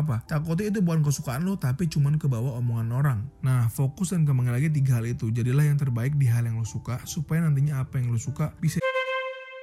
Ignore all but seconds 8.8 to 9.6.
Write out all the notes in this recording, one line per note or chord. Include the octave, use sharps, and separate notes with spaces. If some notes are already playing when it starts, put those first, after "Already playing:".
C5
C5
C5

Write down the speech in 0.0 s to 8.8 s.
apa takutnya itu bukan kesukaan lo tapi cuman ke bawah omongan orang. Nah fokus dan kembangin lagi tiga hal itu. Jadilah yang terbaik di hal yang lo suka supaya nantinya apa yang lo suka bisa